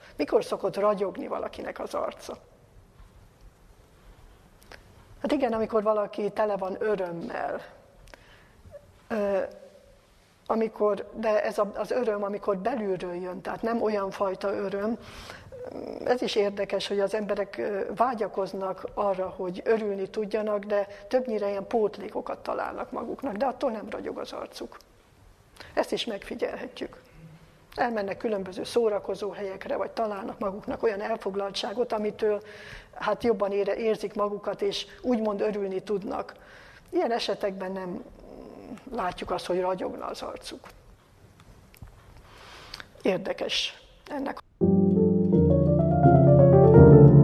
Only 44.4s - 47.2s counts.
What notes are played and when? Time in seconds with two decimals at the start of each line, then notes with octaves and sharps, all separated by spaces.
44.61 G2 F3 G4
44.96 A4
45.32 E2 D3 F3 A#4
45.50 C#5
45.67 D5
45.79 E5
45.91 F5
46.03 F2 C#3 F3 F5
46.14 E5
46.27 D5
46.39 C#5
46.53 G4
46.63 A4
46.73 D2 C#3 F3 A#4
46.92 A4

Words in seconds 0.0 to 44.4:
Mikor szokott ragyogni valakinek az arca? Hát igen, amikor valaki tele van örömmel, amikor, de ez az öröm, amikor belülről jön, tehát nem olyan fajta öröm, ez is érdekes, hogy az emberek vágyakoznak arra, hogy örülni tudjanak, de többnyire ilyen pótlékokat találnak maguknak, de attól nem ragyog az arcuk. Ezt is megfigyelhetjük. Elmennek különböző szórakozó helyekre, vagy találnak maguknak olyan elfoglaltságot, amitől hát jobban ére, érzik magukat, és úgymond örülni tudnak. Ilyen esetekben nem látjuk azt, hogy ragyogna az arcuk. Érdekes ennek